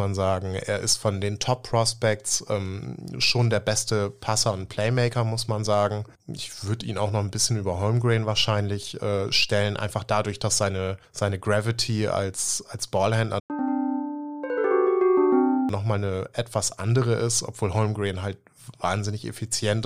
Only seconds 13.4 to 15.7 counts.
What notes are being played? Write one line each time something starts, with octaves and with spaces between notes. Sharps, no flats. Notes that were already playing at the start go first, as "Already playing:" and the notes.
D4
C4
D4
C5
B4
A4
G4
F#4
G4
F#4
D4
C4